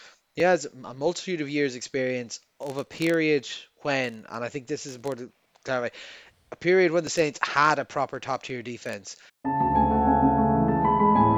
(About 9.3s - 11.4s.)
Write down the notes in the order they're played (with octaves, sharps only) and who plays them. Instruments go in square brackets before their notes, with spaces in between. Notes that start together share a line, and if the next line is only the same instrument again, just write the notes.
[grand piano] C#3 A5
D2 A5
A3 G#5
A3 F#5
C#3 G#5
C#3
A3
E3
G#3 A5
G#3 B5
G#3 B5
A2 G#5